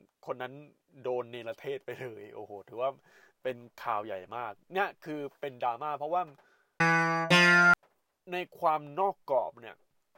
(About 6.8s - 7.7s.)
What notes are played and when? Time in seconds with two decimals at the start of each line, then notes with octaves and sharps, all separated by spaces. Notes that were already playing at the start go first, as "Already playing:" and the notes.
Already playing: E3
7.30 F3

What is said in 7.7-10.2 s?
ในความนอกกรอบเนี่ย